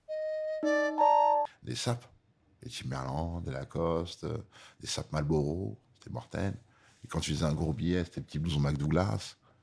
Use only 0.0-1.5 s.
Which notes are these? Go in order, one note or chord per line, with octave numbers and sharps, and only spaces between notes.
D#5
D#4 D5
D5 A5 A#5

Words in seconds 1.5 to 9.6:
des sapes, des Timberland, des Lacoste, euh, des sapes Marlboro, c'était mortel. Et quand tu faisais un gros billet, c'était petit blouson McDouglas,